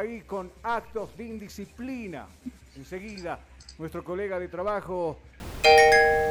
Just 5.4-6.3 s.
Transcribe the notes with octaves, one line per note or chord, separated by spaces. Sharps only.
A#4 D#5 G5 C7 D#7
A#6 C#7
G#6 C7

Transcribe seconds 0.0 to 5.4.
ahí, con actos de indisciplina. Enseguida, nuestro colega de trabajo,